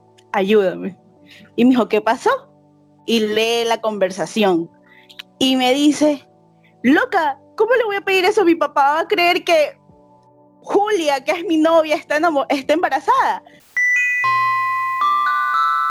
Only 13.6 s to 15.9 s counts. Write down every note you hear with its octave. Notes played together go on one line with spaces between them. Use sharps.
B6
D#7
C6
D6
F#6
E6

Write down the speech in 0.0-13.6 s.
ayúdame. Y me dijo, ¿qué pasó? Y lee la conversación. Y me dice, loca, ¿cómo le voy a pedir eso mi papá? Va a creer que Julia, que es mi novia, está, está embarazada.